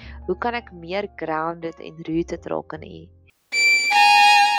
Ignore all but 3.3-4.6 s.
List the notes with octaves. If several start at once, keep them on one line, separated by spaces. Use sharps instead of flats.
D7
G#5 A#5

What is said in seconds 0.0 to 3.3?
hoe kan ek meer grounded en rooted raak in U?